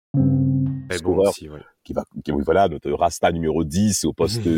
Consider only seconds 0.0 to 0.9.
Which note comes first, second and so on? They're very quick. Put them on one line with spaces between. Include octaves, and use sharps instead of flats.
C#3 C4 G2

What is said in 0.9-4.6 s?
bon scoreur aussi, ouais. qui va, qui, oui, voilà, notre Rasta numéro 10 au poste,